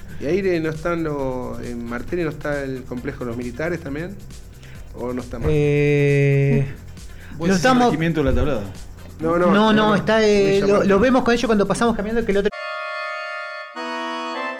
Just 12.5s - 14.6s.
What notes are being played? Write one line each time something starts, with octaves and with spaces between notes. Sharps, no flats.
D5 D#5 F5 C#6 D#6
B3 E4 A#5 C#6 D#6 F#6
C4 D5 E5 A5 C6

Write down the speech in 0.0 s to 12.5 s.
¿Y ahí no están los, en Martínez no está el complejo de los militares también? ¿O no está más? Eh, no estamos... de la tablada. No, no, no, está, eh, lo, vemos con ellos cuando pasamos caminando, que el otro